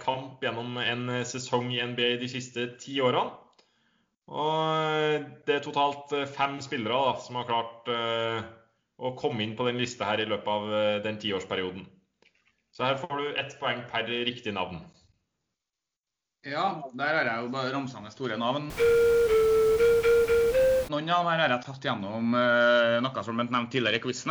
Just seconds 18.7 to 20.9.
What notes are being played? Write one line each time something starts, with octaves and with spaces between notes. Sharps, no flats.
A#4
A4
A#4
A#4
A#4
C5